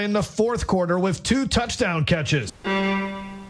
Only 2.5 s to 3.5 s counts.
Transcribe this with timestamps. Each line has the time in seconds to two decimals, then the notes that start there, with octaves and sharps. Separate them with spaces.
2.64 G3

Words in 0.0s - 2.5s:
in the fourth quarter with two touchdown catches.